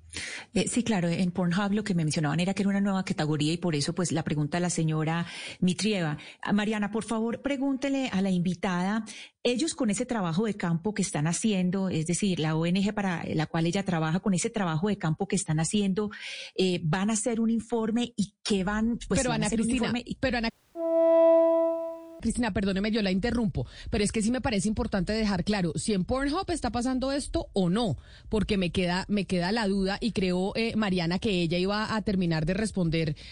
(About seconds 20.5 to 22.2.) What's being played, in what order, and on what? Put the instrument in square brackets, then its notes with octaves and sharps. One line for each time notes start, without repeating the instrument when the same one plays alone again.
[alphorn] E4